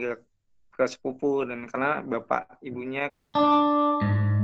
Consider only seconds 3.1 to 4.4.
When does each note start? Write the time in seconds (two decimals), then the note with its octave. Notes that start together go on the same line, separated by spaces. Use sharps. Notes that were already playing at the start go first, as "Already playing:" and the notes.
3.35 D4
4.01 G#2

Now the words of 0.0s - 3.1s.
ke, ke sepupu dan karena bapak ibunya